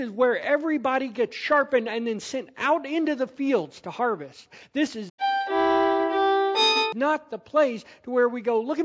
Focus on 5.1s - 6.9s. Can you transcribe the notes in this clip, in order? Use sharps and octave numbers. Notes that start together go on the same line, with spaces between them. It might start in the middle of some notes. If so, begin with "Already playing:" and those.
G5
E4 G4
G4
A4 D#6